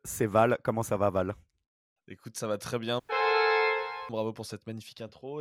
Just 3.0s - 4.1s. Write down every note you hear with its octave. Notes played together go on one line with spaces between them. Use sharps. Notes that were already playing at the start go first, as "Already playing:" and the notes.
A4 A#4 C5 F#5 G#5 A5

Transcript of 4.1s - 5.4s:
Bravo pour cette magnifique intro.